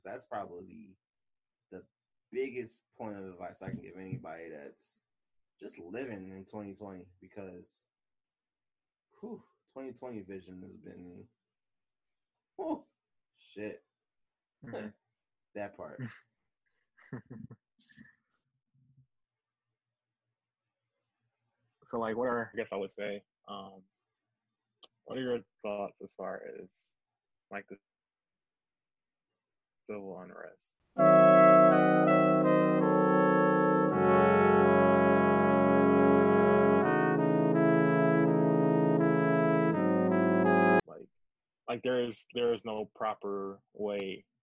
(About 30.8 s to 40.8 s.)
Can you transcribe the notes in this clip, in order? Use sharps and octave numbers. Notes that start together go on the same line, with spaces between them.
D#3 F#3 C4 C#5 E5
D#5 F#5
C#5 E5
C5 D#5
A4 C#5
F#2 C#3 G#3 C#4 F#4 A4
E4
C#3 E3 A3 D#4 F#4
D#4
E4
D#4
E4
G#2 F#3 C4 D#4
E4
E4 G#4